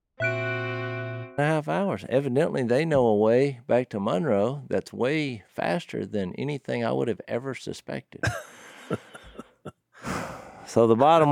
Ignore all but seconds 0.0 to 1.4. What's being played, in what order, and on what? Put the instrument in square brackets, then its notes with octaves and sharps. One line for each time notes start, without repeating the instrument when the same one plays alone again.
[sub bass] A#2 [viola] C4 F#4 [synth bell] E5 F#6 D7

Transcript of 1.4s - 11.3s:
a half hours. Evidently, they know a way back to Monroe that's way faster than anything I would have ever suspected. so the bottom